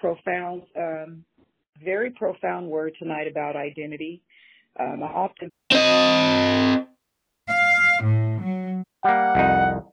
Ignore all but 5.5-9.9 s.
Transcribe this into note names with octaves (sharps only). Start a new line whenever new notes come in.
C4 D#5
F5
A2
F#3
G3 A#3 F#5
C2 F2 D#4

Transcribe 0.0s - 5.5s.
profound, um, very profound word tonight about identity. Um, I often